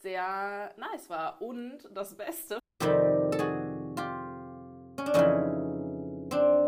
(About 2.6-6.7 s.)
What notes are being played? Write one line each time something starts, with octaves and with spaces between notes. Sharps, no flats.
F2 C3 D#3 G3 G4 A4
A4
F#4 G#4
F4 G4
C#4
D4
F2 C#3 E3 C#4 D#4
C4 D4